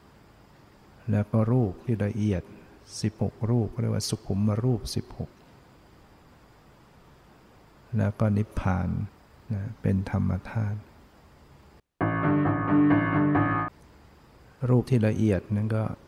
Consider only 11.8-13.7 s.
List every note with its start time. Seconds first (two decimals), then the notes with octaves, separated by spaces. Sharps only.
12.01 A1
12.23 G2 D3
12.45 A1
12.68 G2 D3
12.90 A1
13.12 G2 D3
13.35 A1